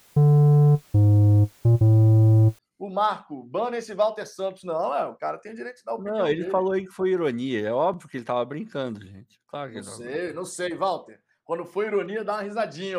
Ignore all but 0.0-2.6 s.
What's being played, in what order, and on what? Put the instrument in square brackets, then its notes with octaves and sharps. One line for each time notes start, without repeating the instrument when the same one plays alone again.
[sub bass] D3
G#2
A#2
A2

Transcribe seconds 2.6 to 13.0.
O Marco, bana esse Walter Santos. Não, é, o cara tem direito de dar opinião. Não, ele dele. falou aí que foi ironia. É óbvio que ele tava brincando, gente. Claro que Não tava sei, não sei, Walter. Quando for ironia, dá uma risadinha.